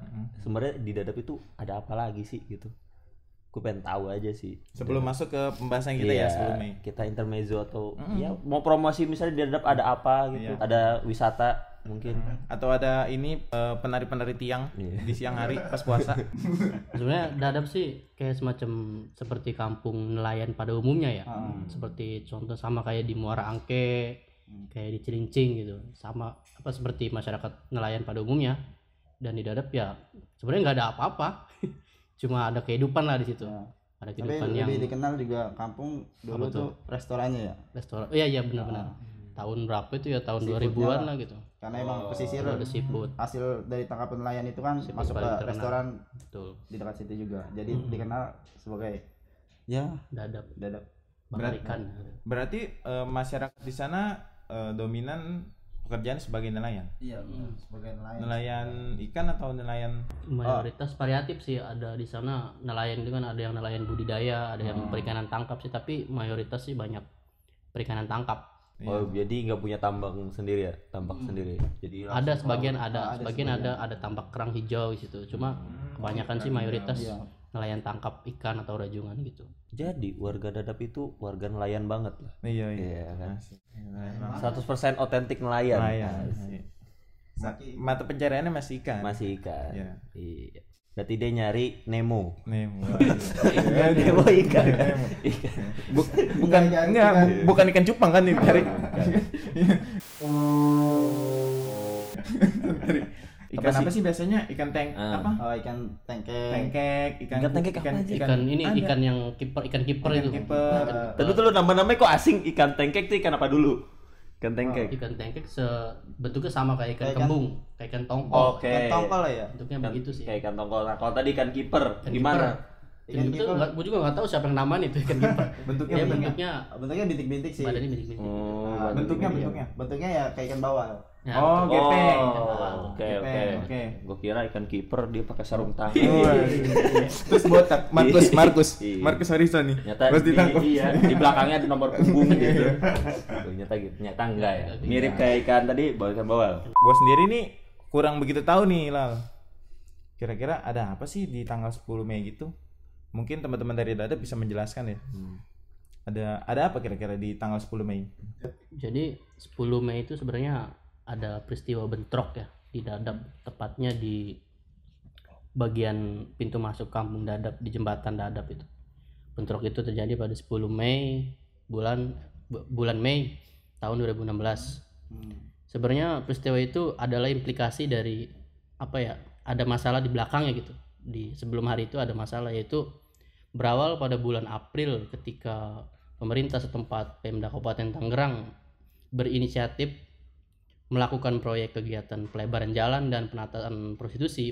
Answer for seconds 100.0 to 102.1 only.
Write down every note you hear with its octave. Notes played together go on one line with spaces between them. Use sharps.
D3
C3
G#2